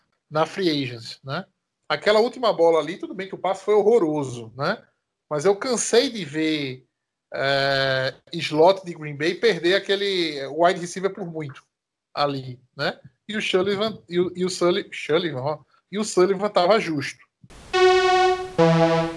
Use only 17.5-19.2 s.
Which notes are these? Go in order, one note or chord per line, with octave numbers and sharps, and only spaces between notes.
F#4
E3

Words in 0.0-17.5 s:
na Free Agents, né? Aquela última bola ali, tudo bem que o passe foi horroroso, né? Mas eu cansei de ver é, slot de Green Bay perder aquele wide receiver por muito ali, né? E o Sullivan e o, e o Sullivan, Sullivan ó, e o Sullivan estava justo,